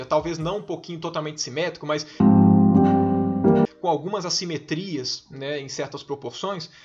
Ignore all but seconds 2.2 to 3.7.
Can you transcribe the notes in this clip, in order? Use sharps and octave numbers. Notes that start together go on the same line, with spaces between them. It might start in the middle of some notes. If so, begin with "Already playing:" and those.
Already playing: G#2 F3 C4 G4
G2 G3 C4 G4
E3 G3 A#3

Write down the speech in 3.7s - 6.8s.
com algumas assimetrias né, em certas proporções,